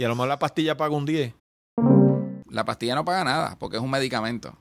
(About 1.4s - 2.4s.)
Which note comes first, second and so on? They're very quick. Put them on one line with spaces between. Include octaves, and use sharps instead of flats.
A#3 C#3 C4 G3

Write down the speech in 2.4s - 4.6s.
La pastilla no paga nada porque es un medicamento.